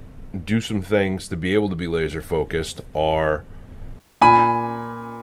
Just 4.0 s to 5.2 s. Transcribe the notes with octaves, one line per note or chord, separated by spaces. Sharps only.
A#2 G#5 B5